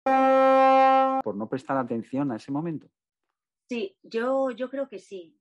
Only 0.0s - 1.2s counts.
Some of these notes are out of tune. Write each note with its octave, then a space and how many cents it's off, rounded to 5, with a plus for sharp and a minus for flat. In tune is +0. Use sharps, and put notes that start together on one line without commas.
C4 +25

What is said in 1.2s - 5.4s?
Por no prestar atención a ese momento. Sí, yo, yo creo que sí.